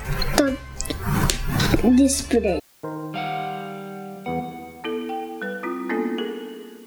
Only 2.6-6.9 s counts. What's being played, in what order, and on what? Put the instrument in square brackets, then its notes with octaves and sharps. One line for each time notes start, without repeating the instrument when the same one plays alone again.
[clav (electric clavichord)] D#3 A#4 C5
[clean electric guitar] G3 F5 F#5
[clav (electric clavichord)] E2 B3 [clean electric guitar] F#5
[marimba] B3 E4 A4
G5
G3 B4
C4 E4 F4
A#3 B3 C#4 D4 F4 A4
G#4 A#4